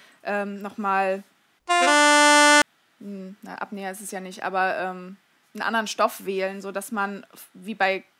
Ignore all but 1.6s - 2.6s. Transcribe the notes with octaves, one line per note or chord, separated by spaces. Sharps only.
F4
C4
D4